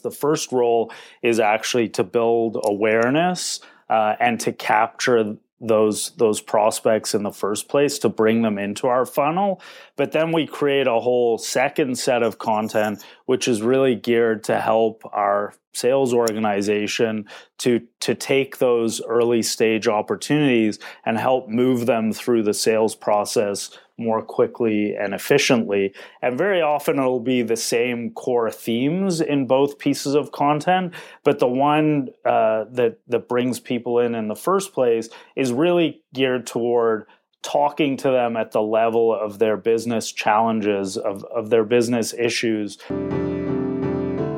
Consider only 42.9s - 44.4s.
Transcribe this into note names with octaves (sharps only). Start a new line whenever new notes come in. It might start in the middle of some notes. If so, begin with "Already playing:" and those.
Already playing: F2 C3 G3 D4
F2 C3 G3 D4
F2 C3 G3 D4
F2 C3 G3 D4
D3 A3 E4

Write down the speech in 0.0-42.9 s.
The first role is actually to build awareness uh, and to capture those those prospects in the first place to bring them into our funnel. But then we create a whole second set of content which is really geared to help our sales organization to to take those early stage opportunities and help move them through the sales process more quickly and efficiently and very often it'll be the same core themes in both pieces of content but the one uh, that that brings people in in the first place is really geared toward talking to them at the level of their business challenges, of, of their business issues.